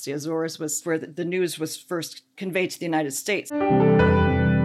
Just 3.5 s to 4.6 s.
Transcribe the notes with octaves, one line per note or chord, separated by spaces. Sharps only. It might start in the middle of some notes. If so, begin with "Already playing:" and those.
Already playing: D4
G4
C3 E3 G3 C4
A4
F2 B4
C3 E3 G3 C4